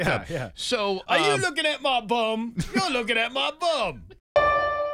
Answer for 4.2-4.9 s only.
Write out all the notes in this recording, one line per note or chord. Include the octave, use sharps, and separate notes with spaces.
D5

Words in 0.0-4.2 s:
Yeah, yeah. So Are you um, looking at my bum? You're looking at my bum.